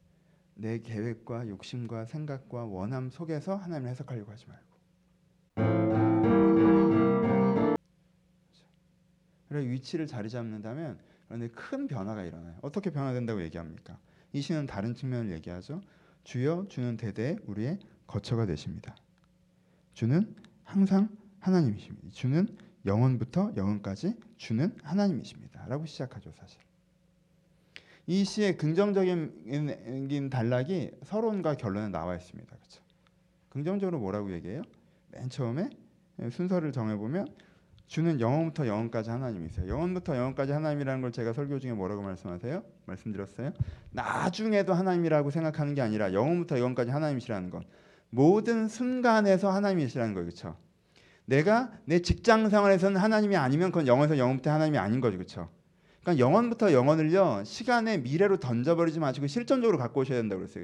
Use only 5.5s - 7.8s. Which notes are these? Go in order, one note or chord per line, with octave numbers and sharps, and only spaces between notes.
A2 F3 C4
A2 F3 C4
E3 G3 A#3
E3 G3 A#3
C3 G3 A#3
C3 G3 A#3
E3 A#3 D4 A4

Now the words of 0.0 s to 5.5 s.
내 계획과 욕심과 생각과 원함 속에서 하나님을 해석하려고 하지 말고.